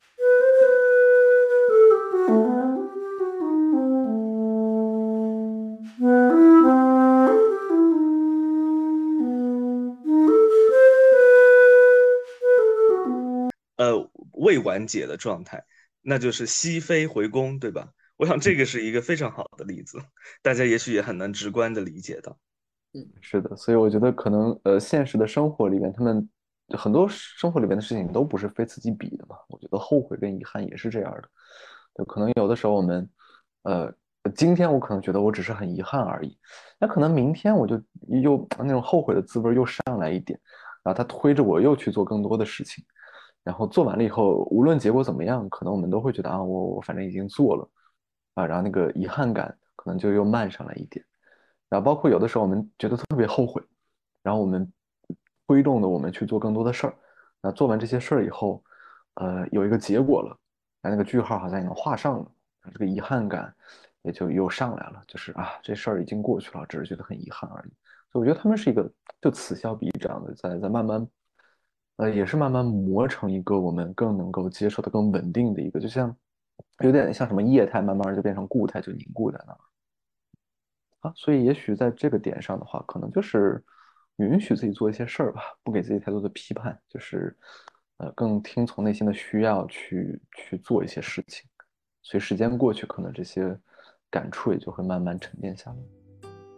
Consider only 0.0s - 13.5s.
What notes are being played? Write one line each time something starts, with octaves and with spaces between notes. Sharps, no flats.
B4
C5
C5
B4
B4
A4
G4
F#4
A3
B3
C4
G4
G4
F#4
D#4
C4
A3
B3
E4
C4
A4
G4
E4
D#4
B3
D#4
A4
A4
C5
C5
B4
B4
A4
A4
F#4
B3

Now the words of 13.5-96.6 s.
呃未完结的状态，那就是熹妃回宫，对吧？我想这个是一个非常好的例子，大家也许也很难直观的理解到。嗯，是的，所以我觉得可能呃，现实的生活里面，他们很多生活里面的事情都不是非此即彼的嘛。我觉得后悔跟遗憾也是这样的，就可能有的时候我们呃，今天我可能觉得我只是很遗憾而已，那可能明天我就又那种后悔的滋味又上来一点，然后他推着我又去做更多的事情，然后做完了以后，无论结果怎么样，可能我们都会觉得啊，我我反正已经做了啊，然后那个遗憾感可能就又慢上来一点。然后包括有的时候我们觉得特别后悔，然后我们推动的我们去做更多的事儿，那做完这些事儿以后，呃，有一个结果了，那那个句号好像也能画上了，这个遗憾感也就又上来了，就是啊，这事儿已经过去了，只是觉得很遗憾而已。所以我觉得他们是一个就此消彼长的，在在慢慢，呃，也是慢慢磨成一个我们更能够接受的、更稳定的一个，就像有点像什么液态，慢慢就变成固态，就凝固在那儿。啊，所以也许在这个点上的话，可能就是允许自己做一些事儿吧，不给自己太多的批判，就是呃，更听从内心的需要去去做一些事情。随时间过去，可能这些感触也就会慢慢沉淀下来。